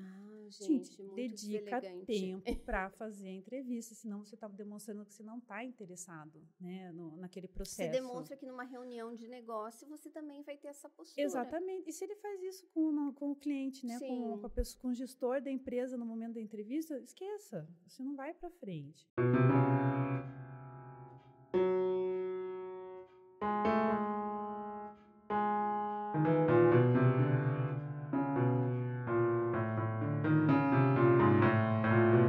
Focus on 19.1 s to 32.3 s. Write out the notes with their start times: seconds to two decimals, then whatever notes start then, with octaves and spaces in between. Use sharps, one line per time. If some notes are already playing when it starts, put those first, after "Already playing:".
19.18 B2
19.33 C3
19.49 C#3
21.54 F#3
23.41 G#3
23.65 A3
23.88 G#3
25.30 G#3
26.14 D#3
26.25 E3
26.48 A#2
26.71 B2
26.95 C3
27.19 D3
28.13 C#3
28.36 B2
29.07 A#2
29.53 A2
29.77 A2
30.01 D3
30.24 D#3
30.49 C#3
30.72 C3
30.96 A#2
31.20 G#2
31.42 A2
31.84 A2
31.90 A#2
32.13 B2